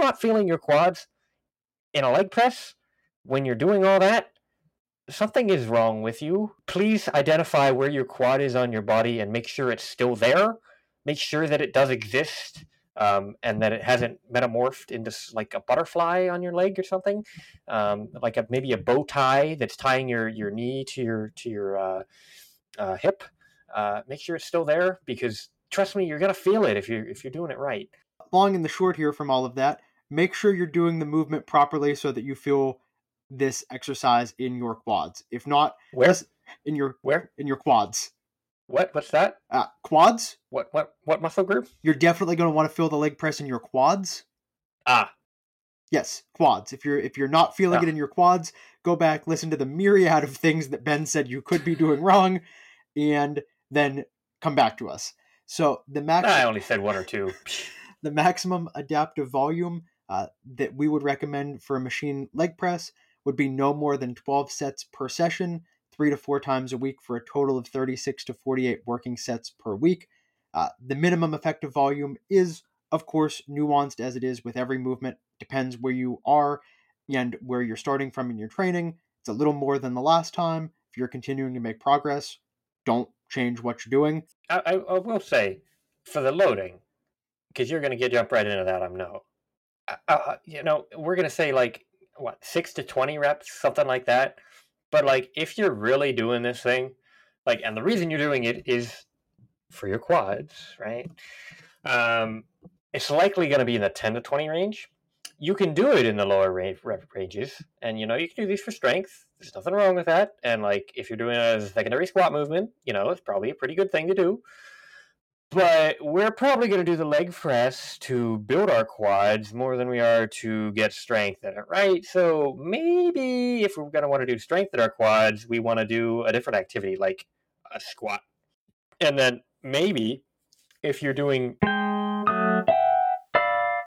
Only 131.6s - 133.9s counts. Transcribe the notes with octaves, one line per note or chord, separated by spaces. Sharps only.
G#3 G5
F#3 A3 D#6
E5 F#5 G5
D5 F5 B5 E6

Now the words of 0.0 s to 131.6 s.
not feeling your quads in a leg press when you're doing all that, something is wrong with you. Please identify where your quad is on your body and make sure it's still there. Make sure that it does exist um, and that it hasn't metamorphed into like a butterfly on your leg or something, um, like a, maybe a bow tie that's tying your, your knee to your to your uh, uh, hip. Uh, make sure it's still there because trust me, you're gonna feel it if you're if you're doing it right. Long and the short here from all of that, make sure you're doing the movement properly so that you feel this exercise in your quads. If not, Where? in your Where? in your quads. What? What's that? Uh, quads. What? What? What muscle group? You're definitely going to want to feel the leg press in your quads. Ah, Yes, quads. If you're if you're not feeling Ah. it in your quads, go back, listen to the myriad of things that Ben said you could be doing wrong, and then come back to us. So the max I only said one or two. the maximum adaptive volume uh, that we would recommend for a machine leg press would be no more than 12 sets per session, three to four times a week for a total of 36 to 48 working sets per week. Uh, the minimum effective volume is, of course, nuanced as it is with every movement, depends where you are and where you're starting from in your training. It's a little more than the last time. If you're continuing to make progress, don't change what you're doing. I, I, will say for the loading, because you're going to get jump right into that. I'm no. Uh, you know, we're going to say like what six to twenty reps, something like that. But like, if you're really doing this thing Like, and the reason you're doing it is for your quads, right? Um, it's likely going to be in the 10 to 20 range. You can do it in the lower range, ranges, and you know you can do these for strength. There's nothing wrong with that. And like if you're doing a secondary squat movement, you know it's probably a pretty good thing to do. But we're probably going to do the leg press to build our quads more than we are to get strength in it, right? So maybe if we're going to want to do strength in our quads, we want to do a different activity like a squat. And then maybe if you're doing